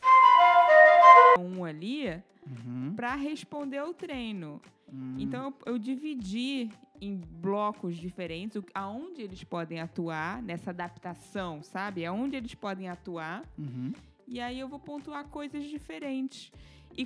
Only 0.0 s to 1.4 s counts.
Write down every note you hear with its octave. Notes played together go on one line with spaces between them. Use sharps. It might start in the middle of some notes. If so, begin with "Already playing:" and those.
C6
B5
F5
D#5
F5
C6
B4